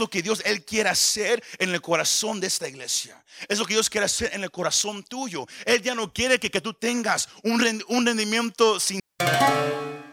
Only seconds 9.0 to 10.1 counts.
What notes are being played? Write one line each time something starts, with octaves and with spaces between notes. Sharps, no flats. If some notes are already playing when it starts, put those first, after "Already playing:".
F3
D#3
A#3
C#4
D3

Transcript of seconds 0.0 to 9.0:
lo que Dios, Él quiere hacer en el corazón de esta iglesia. Es lo que Dios quiere hacer en el corazón tuyo. Él ya no quiere que, tú tengas un, rendimiento